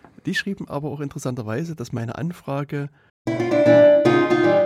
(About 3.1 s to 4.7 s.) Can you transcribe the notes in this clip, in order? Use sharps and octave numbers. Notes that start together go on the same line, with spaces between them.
C#3 E4
F4
D4 E4
E3 G3 D4 E4
C#3 D#4 F4
D#4 F4
E3 G3